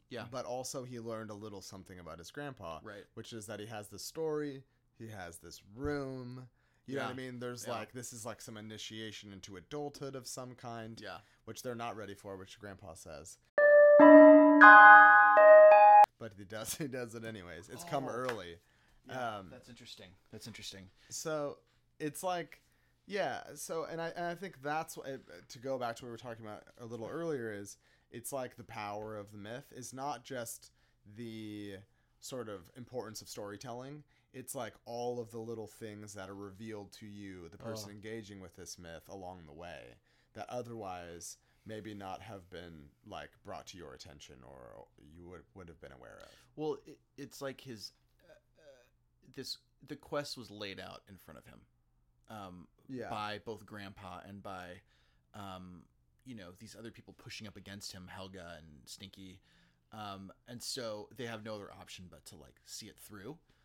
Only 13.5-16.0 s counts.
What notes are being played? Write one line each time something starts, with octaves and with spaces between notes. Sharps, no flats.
D5
D4 D#5 B5
G#5 C6 D#6 F#6 G#6
D#5
G#5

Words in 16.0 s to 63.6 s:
But he does he does it anyways. It's come Oh. early. um that's interesting. That's interesting. so it's like yeah so and i and i think that's what to go back to what we were talking about a little earlier is it's like the power of the myth is not just the sort of importance of storytelling it's like all of the little things that are revealed to you the person engaging with this myth along the way that otherwise maybe not have been like brought to your attention or you would would have been aware of. Well, it, it's like his uh, uh, this the quest was laid out in front of him, um, Yeah. by both Grandpa and by, um, you know, these other people pushing up against him, Helga and Stinky, um, and so they have no other option but to like see it through.